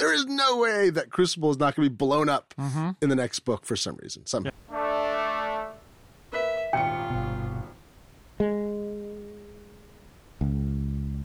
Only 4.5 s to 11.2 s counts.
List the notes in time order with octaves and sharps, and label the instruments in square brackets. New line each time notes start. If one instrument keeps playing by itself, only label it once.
[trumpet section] A3 D4
[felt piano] A#3 B4 B6 [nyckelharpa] E5
[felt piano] D#1 G#1 C#7 [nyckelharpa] F4 [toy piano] G5
[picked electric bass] G1 B2
[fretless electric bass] G#3
C#2